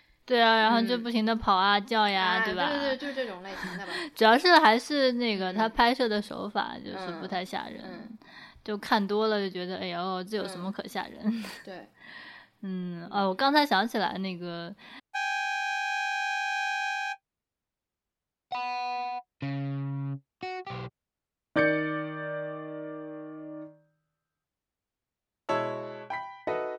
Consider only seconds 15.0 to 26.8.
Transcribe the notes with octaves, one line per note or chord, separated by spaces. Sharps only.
G5 G#5
F#5 B5
C#3
F#4
B1 G4
D#3 D5 G6 A6 C#7
B2 G#3 E4 C#5 A5 E6
G5 B5 B6
D#4 F#4 A4 B4 D#5 E5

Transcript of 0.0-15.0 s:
对啊，然后就不停的跑啊叫呀，对吧？对对，就是这种类型的吧。主要是还是那个他拍摄的手法就是不太吓人，就看多了就觉得哎呦，这有什么可吓人？对，嗯，哦，我刚才想起来那个